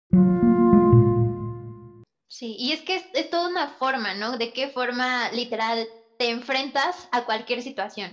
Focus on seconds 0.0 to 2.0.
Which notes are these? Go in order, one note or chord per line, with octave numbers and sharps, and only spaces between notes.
F#3 F4
A#3
G#3
A#2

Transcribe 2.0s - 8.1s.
Sí, y es que es, toda una forma, ¿no? De qué forma literal te enfrentas a cualquier situación.